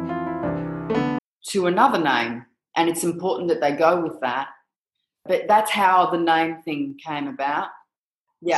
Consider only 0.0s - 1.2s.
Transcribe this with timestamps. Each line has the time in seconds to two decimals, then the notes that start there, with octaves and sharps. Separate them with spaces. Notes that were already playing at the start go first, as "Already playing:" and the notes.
Already playing: F2 E3 E4
0.09 F4
0.27 E4
0.43 C2 C3 E3 D4
0.90 A3
0.95 D3 B3